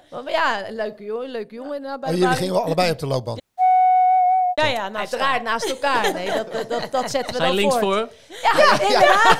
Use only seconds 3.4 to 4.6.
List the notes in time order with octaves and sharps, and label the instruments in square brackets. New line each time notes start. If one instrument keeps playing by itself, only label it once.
[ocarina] F#5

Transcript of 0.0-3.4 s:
Maar ja, een leuke jongen, leuke jongen. inderdaad, bij Oh, jullie gingen wel allebei op de loopband.